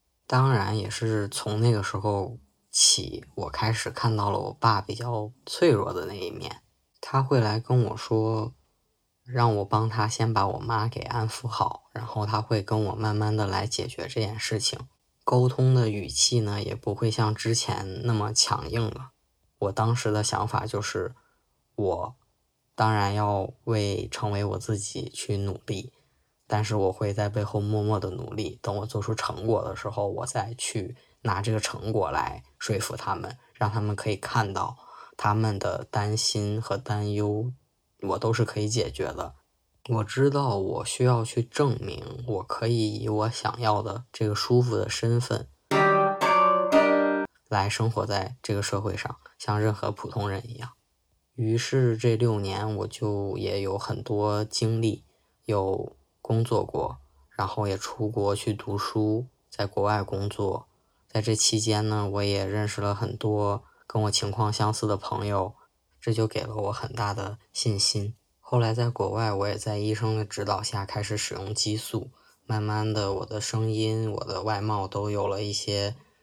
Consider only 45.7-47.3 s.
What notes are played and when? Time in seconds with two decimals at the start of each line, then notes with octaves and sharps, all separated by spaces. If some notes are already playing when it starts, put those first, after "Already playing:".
45.71 D#3 F#3 G3 G4
46.21 F3 F#3 C#5 D5
46.72 G3 D4 A#4 D#5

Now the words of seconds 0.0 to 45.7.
当然，也是从那个时候起，我开始看到了我爸比较脆弱的那一面。他会来跟我说，让我帮他先把我妈给安抚好，然后他会跟我慢慢的来解决这件事情。沟通的语气呢，也不会像之前那么强硬了。我当时的想法就是，我当然要为成为我自己去努力，但是我会在背后默默的努力，等我做出成果的时候，我再去拿这个成果来说服他们，让他们可以看到他们的担心和担忧，我都是可以解决的。我知道我需要去证明，我可以以我想要的这个舒服的身份